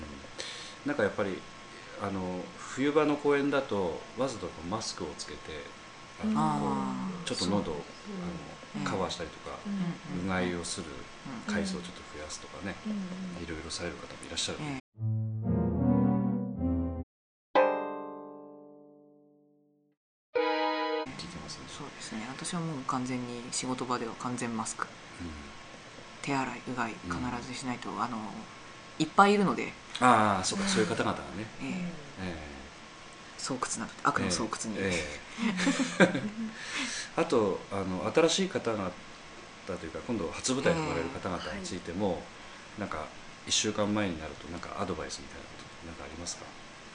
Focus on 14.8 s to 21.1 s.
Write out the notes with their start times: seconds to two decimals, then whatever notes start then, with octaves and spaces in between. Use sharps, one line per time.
14.97 A2
15.44 E2 A#2 F3 F#3 G#3 A#3
15.76 B2 G3 A#3 B3 C#4
16.55 E2 C4
17.55 D3 G3 G#3 C5
20.35 D#4 A#4 B4 G#5 B5